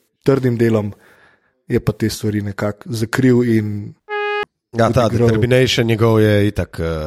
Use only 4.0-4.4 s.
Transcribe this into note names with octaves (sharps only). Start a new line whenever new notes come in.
G#4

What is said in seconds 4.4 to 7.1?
Ja, ta odigral. determination njegov je itak uh,